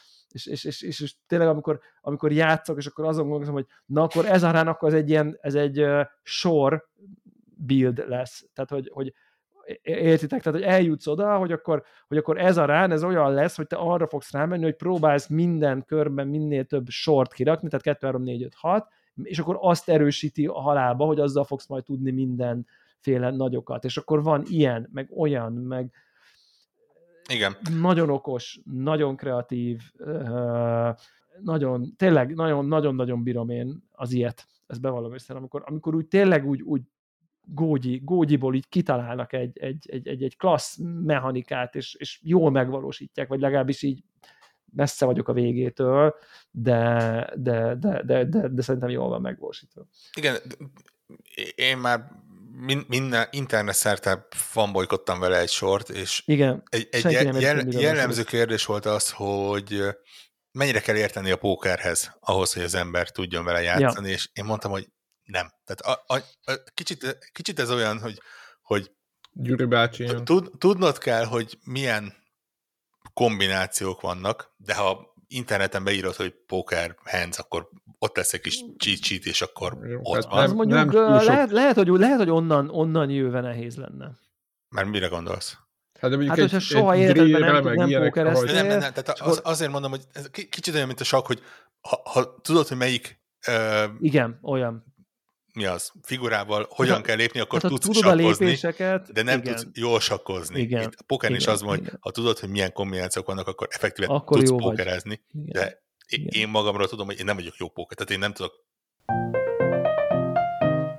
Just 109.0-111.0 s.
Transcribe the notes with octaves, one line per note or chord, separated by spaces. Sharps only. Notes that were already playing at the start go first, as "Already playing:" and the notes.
A#2 F3 G5
C5
A#4
C3 F3 C5
D5
D#5
D5
C3 F3 D#5
F5
C3 D#3 D#5